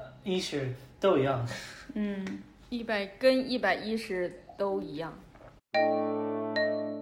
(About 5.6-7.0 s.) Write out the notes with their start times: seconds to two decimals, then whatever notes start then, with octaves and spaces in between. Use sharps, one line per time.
5.74 A2 A3 D4 D#5 G5
6.56 D#5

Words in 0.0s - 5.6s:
一十都一样。嗯，一百跟一百一十都一样。